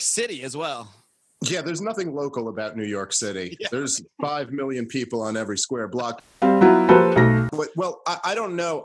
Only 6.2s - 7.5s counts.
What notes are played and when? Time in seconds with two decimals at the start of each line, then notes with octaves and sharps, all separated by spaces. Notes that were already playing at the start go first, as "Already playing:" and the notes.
6.42 G3 C4 F5
6.61 F#3 B3 E4 F4
6.89 F3 A#3 G4 A4 B4 C5
7.16 B1 A3 A#6